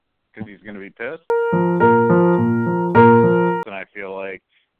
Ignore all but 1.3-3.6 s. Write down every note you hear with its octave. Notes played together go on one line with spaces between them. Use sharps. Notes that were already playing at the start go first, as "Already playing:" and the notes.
Already playing: A#4
F3
A#2 A#4
F3
A#2
F3
A#2 A#4
F3